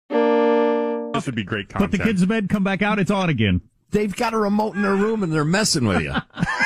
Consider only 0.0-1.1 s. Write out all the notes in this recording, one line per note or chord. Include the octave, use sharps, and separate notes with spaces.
A#3 D4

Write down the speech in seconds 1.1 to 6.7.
this would be great Put content. the kids to bed, come back out, it's on again. They've got a remote in their room and they're messing with you.